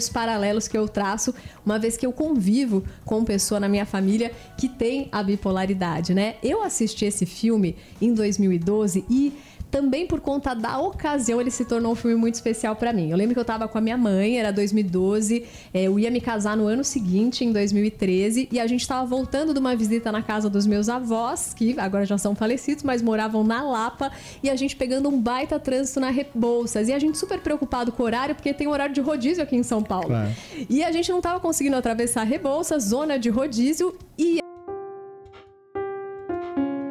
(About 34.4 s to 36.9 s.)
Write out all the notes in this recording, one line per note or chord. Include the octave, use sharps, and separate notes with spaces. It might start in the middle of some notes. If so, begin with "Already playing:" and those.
Already playing: F4
G4
G4
F4
C#4